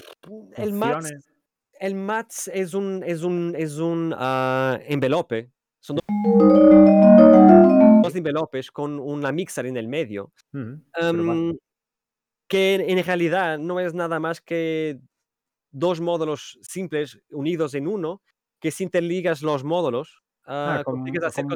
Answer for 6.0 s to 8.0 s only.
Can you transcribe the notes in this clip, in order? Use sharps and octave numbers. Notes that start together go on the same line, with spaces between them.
G#3
G3 A#4
D#4 C5
C#5
D#4 D5
G3 D5
G3 D#5
A#3 D#5
D#4 C#5
G3 F#5
F4 E5
C4
D#5
A3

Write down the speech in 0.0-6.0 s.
el MATS, el MATS es un, es un, es un uh, envelope, son sí.